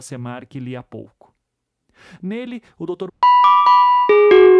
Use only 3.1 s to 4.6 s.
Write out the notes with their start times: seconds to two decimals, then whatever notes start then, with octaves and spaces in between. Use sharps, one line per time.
3.23 B5
3.44 D6
3.66 B5
4.09 G#4
4.31 F#4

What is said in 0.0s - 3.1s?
Acemar que li há pouco. Nele, o Dr.